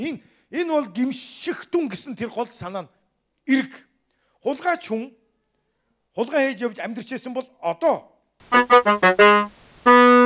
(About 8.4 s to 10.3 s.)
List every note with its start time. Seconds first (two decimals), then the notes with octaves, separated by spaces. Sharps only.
8.53 B3
8.70 B3
8.86 G#3
9.02 F#3
9.19 G#3
9.85 B3